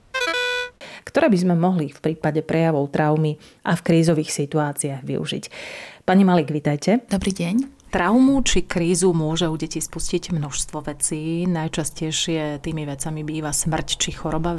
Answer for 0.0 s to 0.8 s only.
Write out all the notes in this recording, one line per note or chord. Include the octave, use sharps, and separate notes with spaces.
C5
B4
E4
B4